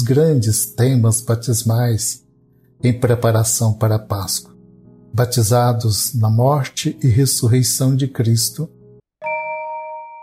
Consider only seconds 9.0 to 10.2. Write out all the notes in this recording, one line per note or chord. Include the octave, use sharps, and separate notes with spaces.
D#5 A#5 D7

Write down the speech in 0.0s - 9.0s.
grandes temas batismais em preparação para a Páscoa. Batizados na morte e ressurreição de Cristo,